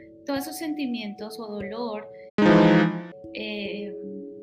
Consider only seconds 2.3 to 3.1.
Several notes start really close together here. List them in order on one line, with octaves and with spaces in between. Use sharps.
G#3 D#4 F3 E3